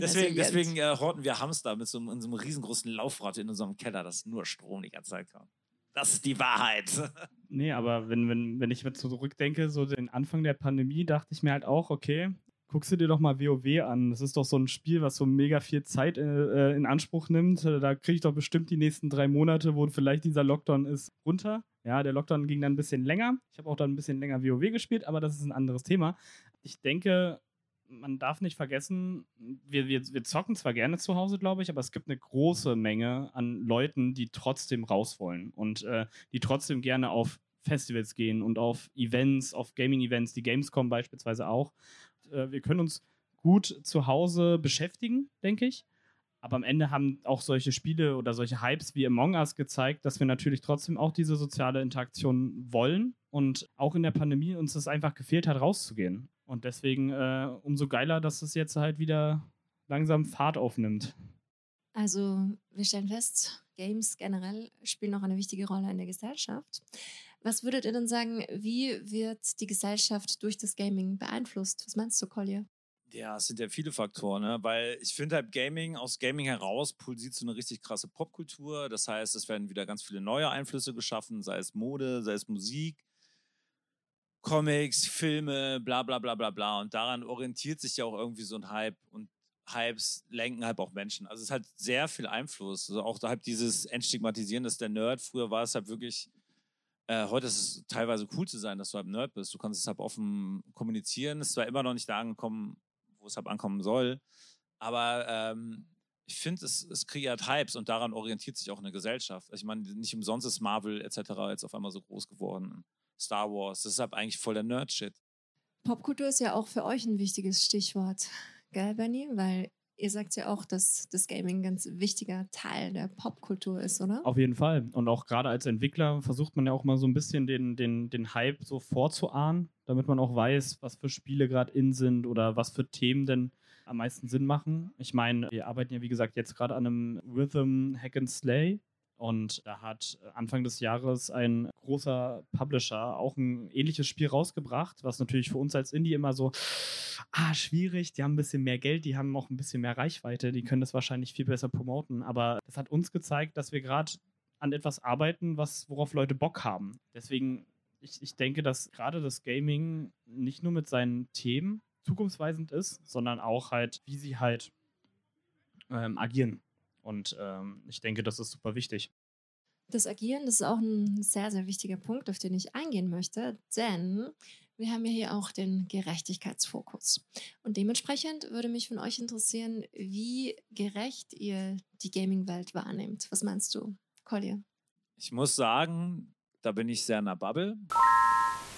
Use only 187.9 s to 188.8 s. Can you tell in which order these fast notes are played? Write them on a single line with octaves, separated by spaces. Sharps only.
E6 A#5 C6 A#6 G#6